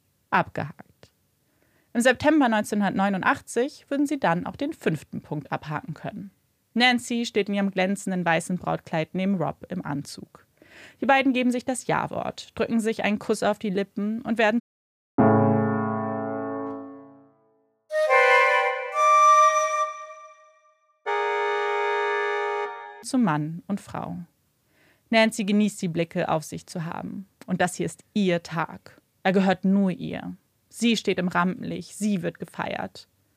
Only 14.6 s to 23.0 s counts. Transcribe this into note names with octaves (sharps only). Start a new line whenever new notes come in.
A2 C#3
D#5
B4 C5 D5 G5
D#5 D6
G#4 A#4 D5 F#5